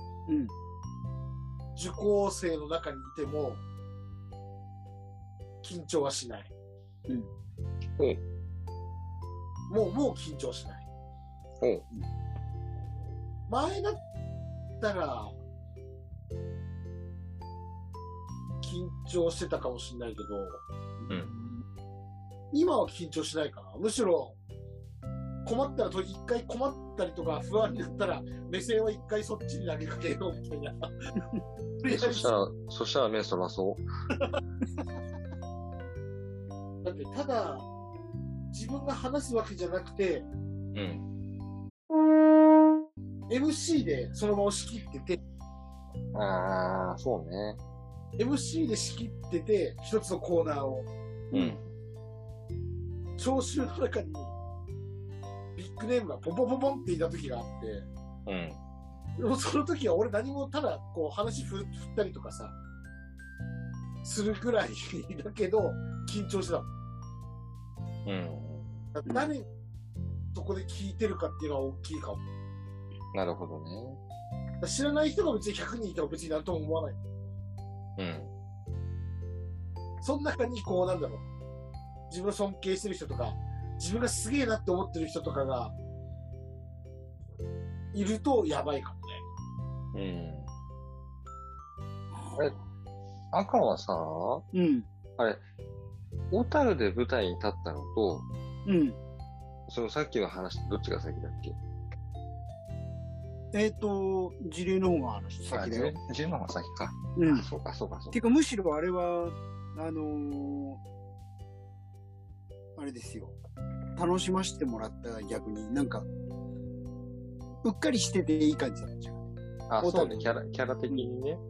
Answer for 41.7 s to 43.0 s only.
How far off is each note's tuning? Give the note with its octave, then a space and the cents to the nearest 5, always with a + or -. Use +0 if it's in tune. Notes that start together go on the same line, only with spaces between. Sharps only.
D#4 +5